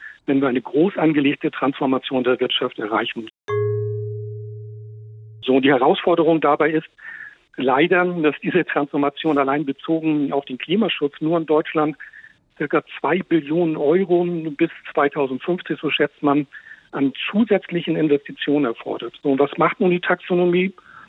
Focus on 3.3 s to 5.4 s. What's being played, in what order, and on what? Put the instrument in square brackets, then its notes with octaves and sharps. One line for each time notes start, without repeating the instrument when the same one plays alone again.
[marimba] A2 G#4